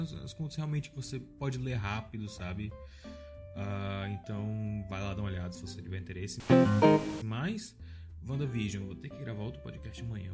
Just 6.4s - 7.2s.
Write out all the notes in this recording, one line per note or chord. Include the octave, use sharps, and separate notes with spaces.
C3 F3 C4
G#2
D#3 G#3 D#4 A#4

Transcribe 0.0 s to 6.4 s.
os contos realmente que você pode ler rápido, sabe? Uh, então vai lá dar uma olhada se você tiver interesse.